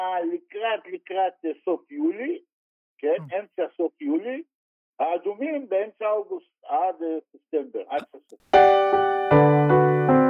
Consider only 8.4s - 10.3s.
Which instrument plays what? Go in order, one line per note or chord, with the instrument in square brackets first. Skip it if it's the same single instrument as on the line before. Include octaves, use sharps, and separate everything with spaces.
[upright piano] G4 [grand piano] D5 F#5
[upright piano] G4
[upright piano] D3 [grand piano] B4 D5
[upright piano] F#4 [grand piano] B4
[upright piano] C4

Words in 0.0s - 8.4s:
לקראת, לקראת אה, סוף יולי, כן, אמצע סוף יולי, האדומים באמצע אוגוסט, עד אה, ספטמבר, עד סוף.